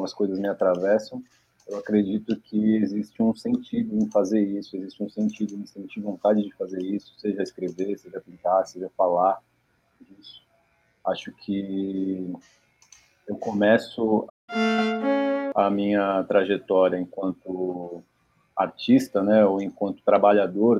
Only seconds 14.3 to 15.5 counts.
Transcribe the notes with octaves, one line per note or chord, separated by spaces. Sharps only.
A3 F5
C#4